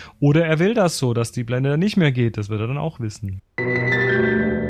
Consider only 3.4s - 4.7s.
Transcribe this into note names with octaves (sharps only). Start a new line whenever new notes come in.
B2 B6
B6
G3
A6
D2 G6
E1